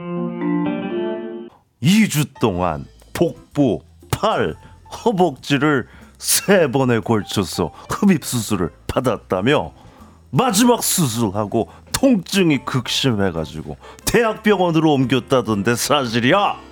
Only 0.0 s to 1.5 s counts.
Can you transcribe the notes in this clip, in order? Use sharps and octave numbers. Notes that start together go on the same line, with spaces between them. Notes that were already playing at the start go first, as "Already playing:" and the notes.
Already playing: F3 F4
A#3
F3
D4
G3 A#3
G3
A3 F4
A#3